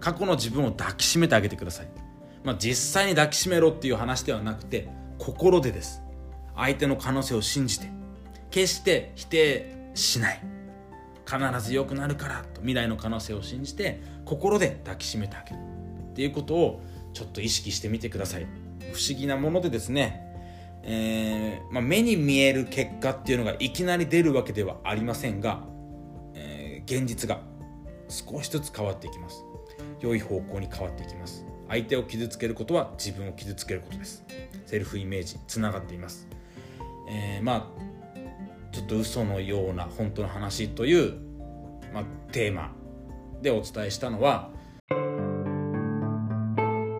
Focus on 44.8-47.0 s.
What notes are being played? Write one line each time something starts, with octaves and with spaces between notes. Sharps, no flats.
D3 C5
G2
D3
A2
A2
A2
A2 A4